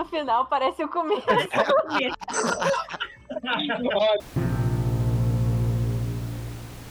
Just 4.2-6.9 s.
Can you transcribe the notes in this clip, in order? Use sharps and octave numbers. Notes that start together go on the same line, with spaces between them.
A#1 C3 F3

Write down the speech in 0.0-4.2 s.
final parece o começo. Olha,